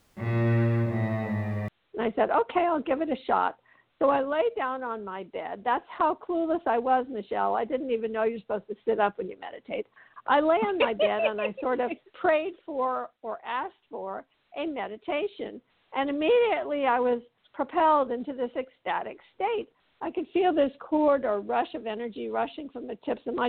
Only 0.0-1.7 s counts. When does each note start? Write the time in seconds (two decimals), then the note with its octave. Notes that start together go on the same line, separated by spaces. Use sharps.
0.18 A#2
0.89 A2
1.24 G#2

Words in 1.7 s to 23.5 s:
And I said, okay, I'll give it a shot. So I lay down on my bed. That's how clueless I was, Michele. I didn't even know you're supposed to sit up when you meditate. I lay on my bed and I sort of prayed for or asked for a meditation. And immediately I was propelled into this ecstatic state. I could feel this cord or rush of energy rushing from the tips of my